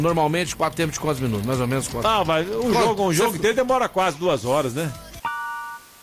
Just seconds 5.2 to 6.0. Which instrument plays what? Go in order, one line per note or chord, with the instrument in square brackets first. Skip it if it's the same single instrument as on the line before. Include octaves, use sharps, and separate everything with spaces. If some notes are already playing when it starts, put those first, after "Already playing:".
[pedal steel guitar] A#5 D6 F#6